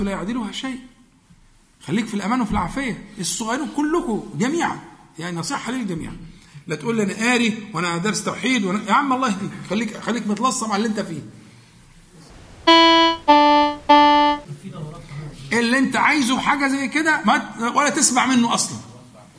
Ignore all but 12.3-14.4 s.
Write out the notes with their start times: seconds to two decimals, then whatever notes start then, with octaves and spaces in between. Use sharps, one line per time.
12.68 E4
13.29 D4
13.89 D4